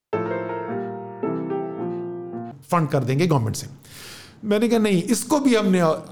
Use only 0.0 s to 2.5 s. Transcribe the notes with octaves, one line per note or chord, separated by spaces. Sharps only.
A2 F3 A4
A#4
C5
A#4
A#2 G3
C3 E3 G3 A4
G4
A#2 F3
A#2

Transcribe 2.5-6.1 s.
फंड कर देंगे गवर्नमेंट से। मैंने कहा, नहीं, इसको भी हमने,